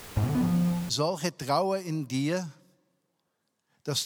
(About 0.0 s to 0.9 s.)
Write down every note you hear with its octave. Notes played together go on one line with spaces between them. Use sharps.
G#2
B2
D3
B3
F3